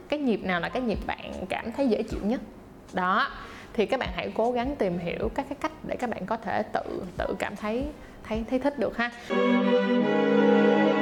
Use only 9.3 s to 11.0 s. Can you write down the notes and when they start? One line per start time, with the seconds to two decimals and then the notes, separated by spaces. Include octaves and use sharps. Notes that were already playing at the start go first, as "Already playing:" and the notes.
Already playing: G3 B3 C#5
9.64 B4
10.01 D#3 G#3 C#4 B4